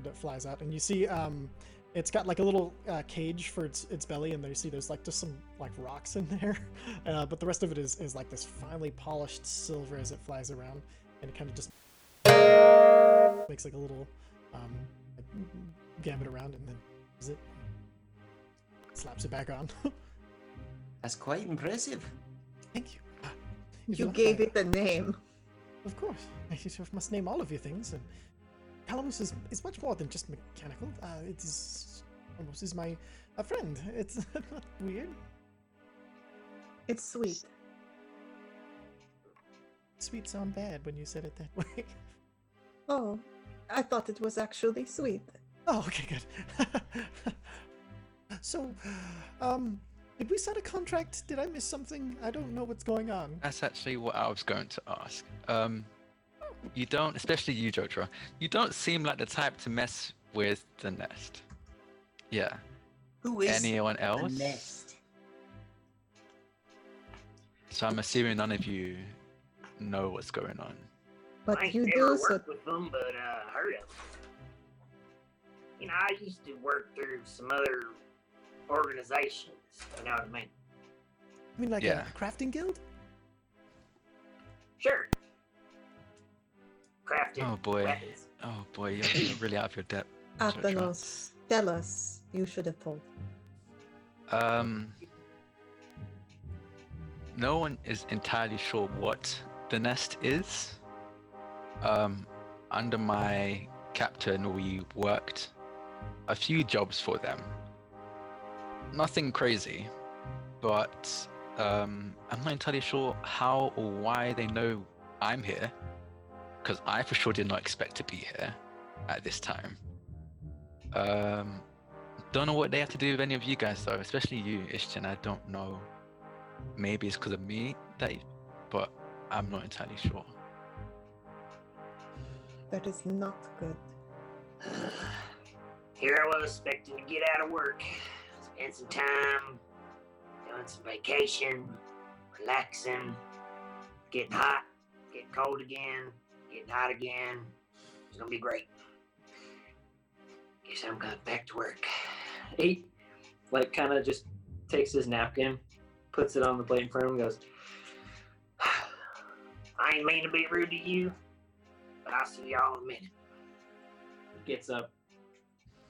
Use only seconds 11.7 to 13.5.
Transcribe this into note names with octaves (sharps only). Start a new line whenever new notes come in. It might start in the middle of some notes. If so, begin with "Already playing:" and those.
G#3 A#3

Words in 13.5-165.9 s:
makes like a little um, like, gambit around, and then is it slaps it back on. That's quite impressive. Thank you. Uh, You know, gave I- it the name. Of course. I sort of must name all of your things. And Calamus is, is much more than just mechanical. Uh, it is almost is my a friend. It's not weird. It's sweet. Sweet sound bad when you said it that way. Oh, I thought it was actually sweet. Oh, okay, good. so, um, did we sign a contract? Did I miss something? I don't know what's going on. That's actually what I was going to ask. Um, you don't, especially you, Jotra. You don't seem like the type to mess with the nest. Yeah. Who is Anyone the else? nest? So I'm assuming none of you know what's going on. But I you do so. worked with them, but uh, heard of them. You know, I used to work through some other organizations. You know what I mean? I mean, like Yeah. a crafting guild? Sure. Crafting Oh boy. weapons. Oh boy, you're you're really out of your depth. Jotra. Athenos, tell us. You should have told. Um, no one is entirely sure what the nest is. Um, under my captain, we worked a few jobs for them. Nothing crazy, but um, I'm not entirely sure how or why they know I'm here. Because I for sure did not expect to be here at this time. Um, don't know what they have to do with any of you guys though, especially you, Ishtin. I don't know. Maybe it's because of me that, you- but I'm not entirely sure. That is not good. Here I was expecting to get out of work, spend some time doing some vacation, relaxing, getting hot, getting cold again, getting hot again. It's gonna be great. He said, I'm going back to work. He, like, kind of just takes his napkin, puts it on the plate in front of him, goes, I ain't mean to be rude to you, but I'll see y'all in a minute. Gets up.